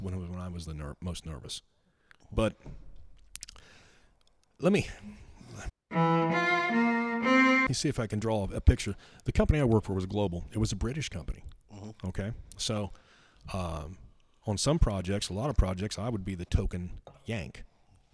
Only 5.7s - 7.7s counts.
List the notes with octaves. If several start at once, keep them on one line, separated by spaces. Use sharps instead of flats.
E3
F4
A#3
C4